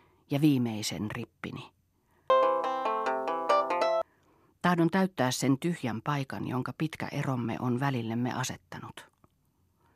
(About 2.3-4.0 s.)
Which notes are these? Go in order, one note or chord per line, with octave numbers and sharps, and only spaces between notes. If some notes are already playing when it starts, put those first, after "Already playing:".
Already playing: C3 C5
E3
C4
A3
C3
E3
C3 D5
F3
E5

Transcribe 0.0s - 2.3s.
ja viimeisen rippini.